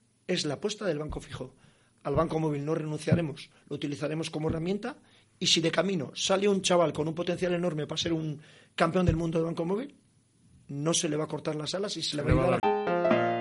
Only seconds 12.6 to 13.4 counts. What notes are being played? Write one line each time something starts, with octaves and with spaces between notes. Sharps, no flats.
G#3 G5 A5
F3
E5
A#2 D#5 F5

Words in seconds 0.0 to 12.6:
es la apuesta del banco fijo. Al banco móvil no renunciaremos, lo utilizaremos como herramienta y si de camino sale un chaval con un potencial enorme para ser un campeón del mundo de banco móvil, no se le va a cortar las alas y se, le va a ayudar a